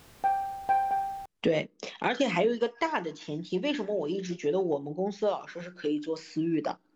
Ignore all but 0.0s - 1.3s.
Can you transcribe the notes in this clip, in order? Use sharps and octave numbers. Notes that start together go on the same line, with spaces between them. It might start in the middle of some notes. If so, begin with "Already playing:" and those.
G5
G5
G5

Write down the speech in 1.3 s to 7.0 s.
对，而且还有一个大的前提，为什么我一直觉得我们公司的老师是可以做私域的？